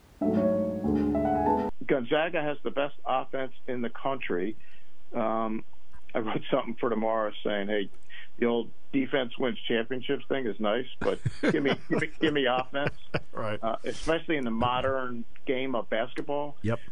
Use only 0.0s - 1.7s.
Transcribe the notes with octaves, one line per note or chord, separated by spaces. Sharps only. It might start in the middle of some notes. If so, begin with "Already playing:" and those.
G#2 F#3 A3 E5
C#5
D2 D3 G#3
E5
F#5
G#5
G#3 B3 A5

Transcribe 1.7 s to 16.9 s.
Gonzaga has the best offense in the country. Um, I wrote something for tomorrow saying, "Hey, the old defense wins championships thing is nice, but give me give me, give me offense, right? Uh, especially in the modern game of basketball, yep.